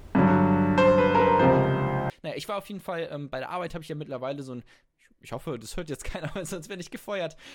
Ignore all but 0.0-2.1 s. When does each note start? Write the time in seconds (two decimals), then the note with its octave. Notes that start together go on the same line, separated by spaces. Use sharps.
0.15 G2 D3 F#3
0.78 C5
0.98 B4
1.15 A#4
1.19 B4
1.39 C#2 C3 F3 C5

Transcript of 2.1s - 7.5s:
Naja, ich war auf jeden Fall, ähm, bei der Arbeit habe ich ja mittlerweile so ein, ich, hoffe, das hört jetzt keiner, weil sonst werde ich gefeuert.